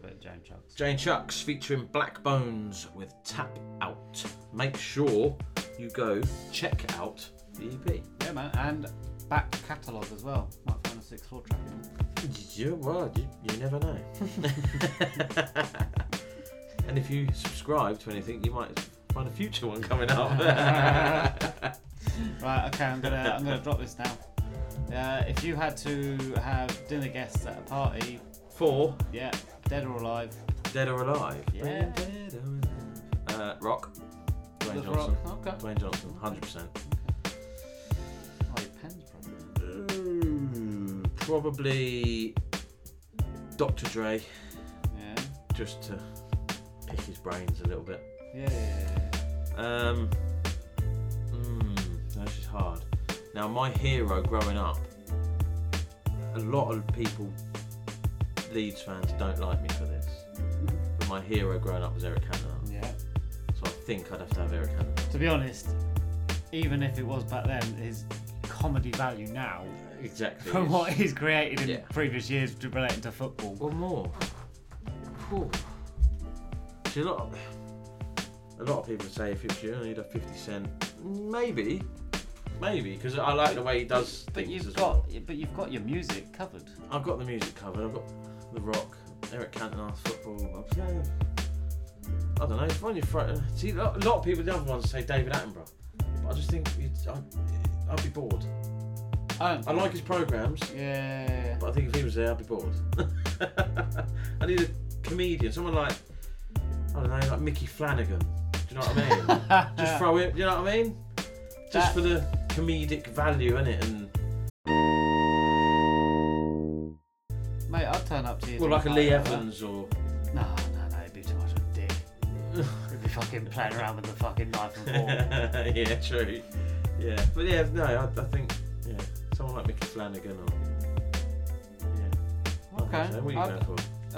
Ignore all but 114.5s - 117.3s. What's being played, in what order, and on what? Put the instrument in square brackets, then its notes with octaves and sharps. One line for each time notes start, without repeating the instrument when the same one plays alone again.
[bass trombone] D#2 [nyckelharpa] A#5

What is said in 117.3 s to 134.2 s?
Mate, I'd turn up to you. well, like a Lee Evans or No, no, no, it'd be too much of a dick. He'd be fucking playing around with the fucking knife and fork. yeah, true. Yeah, but yeah, no, I, I think yeah, someone like Micky Flanagan or. Okay. So what are you I'd, going for?